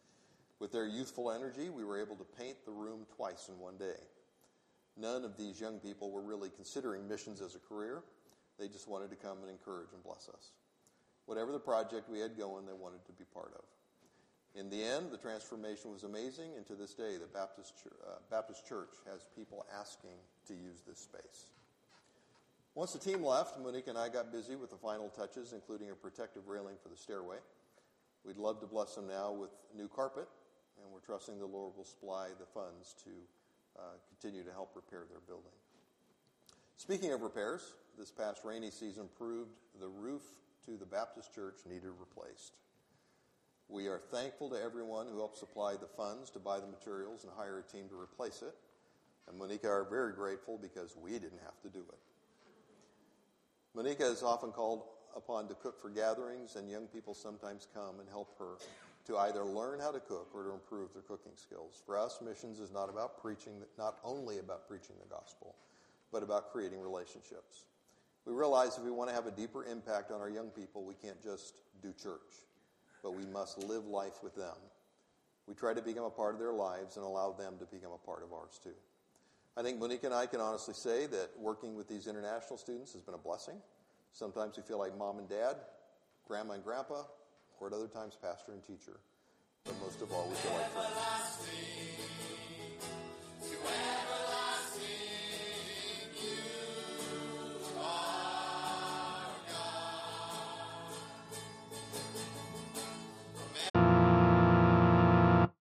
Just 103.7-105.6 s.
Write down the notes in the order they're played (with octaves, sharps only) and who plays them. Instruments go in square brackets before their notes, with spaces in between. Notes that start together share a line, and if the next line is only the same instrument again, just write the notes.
[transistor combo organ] F2 A#2 E3 F3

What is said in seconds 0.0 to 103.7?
With their youthful energy, we were able to paint the room twice in one day. None of these young people were really considering missions as a career. They just wanted to come and encourage and bless us. Whatever the project we had going, they wanted to be part of. In the end, the transformation was amazing, and to this day, the Baptist, uh, Baptist Church has people asking to use this space. Once the team left, Monica and I got busy with the final touches, including a protective railing for the stairway. We'd love to bless them now with new carpet, and we're trusting the Lord will supply the funds to Uh, continue to help repair their building. Speaking of repairs, this past rainy season proved the roof to the Baptist church needed replaced. We are thankful to everyone who helped supply the funds to buy the materials and hire a team to replace it. And Monica are very grateful because we didn't have to do it. Monica is often called upon to cook for gatherings, and young people sometimes come and help her to either learn how to cook or to improve their cooking skills. For us, missions is not about preaching, not only about preaching the gospel, but about creating relationships. We realize if we want to have a deeper impact on our young people, we can't just do church, but we must live life with them. We try to become a part of their lives and allow them to become a part of ours too. I think Monica and I can honestly say that working with these international students has been a blessing. Sometimes we feel like mom and dad, grandma and grandpa, or at other times pastor and teacher. But most of all, we feel